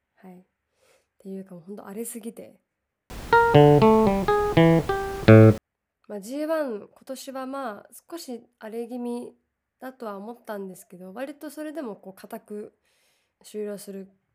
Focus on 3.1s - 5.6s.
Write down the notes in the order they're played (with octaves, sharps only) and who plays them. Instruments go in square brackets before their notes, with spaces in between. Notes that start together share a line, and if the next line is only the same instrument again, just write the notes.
[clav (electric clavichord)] A#4
D3
A3
G3
G#4
E3
G4
A2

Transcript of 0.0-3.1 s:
はい、っていうかもうほんと荒れすぎて、